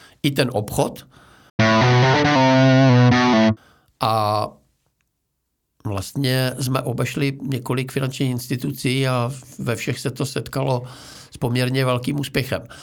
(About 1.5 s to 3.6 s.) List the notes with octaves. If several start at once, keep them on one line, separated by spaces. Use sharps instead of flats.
A2
B2
C3
D3
D3
C3
B2
B2
A2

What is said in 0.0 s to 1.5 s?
i ten obchod